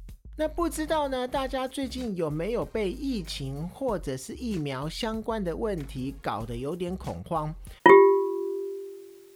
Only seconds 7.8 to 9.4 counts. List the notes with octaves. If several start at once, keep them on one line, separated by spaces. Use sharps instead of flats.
F4 G4